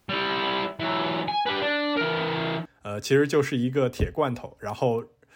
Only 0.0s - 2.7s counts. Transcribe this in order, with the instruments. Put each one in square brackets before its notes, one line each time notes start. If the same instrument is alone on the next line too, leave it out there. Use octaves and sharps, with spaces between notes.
[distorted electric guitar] G3 E4
E3 F#3
G#5
G4 B4
D4
E3 A#4